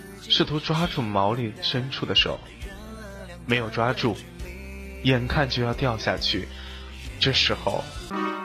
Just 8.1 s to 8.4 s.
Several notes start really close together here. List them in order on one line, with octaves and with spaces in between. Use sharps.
G3 D#4 F#4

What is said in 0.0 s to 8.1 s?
试图抓住毛利伸出的手，没有抓住，眼看就要掉下去，这时候，